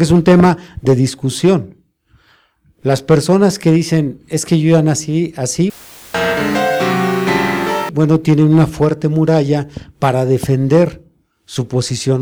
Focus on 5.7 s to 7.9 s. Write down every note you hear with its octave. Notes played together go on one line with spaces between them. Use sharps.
B1 F2 A#4 E5 G#5 G6
D3 G#3
C5 F5 F#5
C3 F#3 F#4 G4
A#1 C#3 G3 F4 A5 B6
A4 D5 A5 A#5